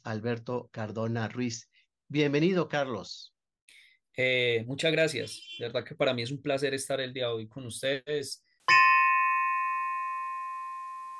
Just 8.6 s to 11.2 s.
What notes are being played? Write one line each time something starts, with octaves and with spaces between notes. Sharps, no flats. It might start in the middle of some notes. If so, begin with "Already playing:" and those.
C6 A6 A#6 C#7 D#7 E7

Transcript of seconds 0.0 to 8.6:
Alberto Cardona Ruiz. Bienvenido, Carlos. Eh, muchas gracias. De verdad que para mí es un placer estar el día de hoy con ustedes.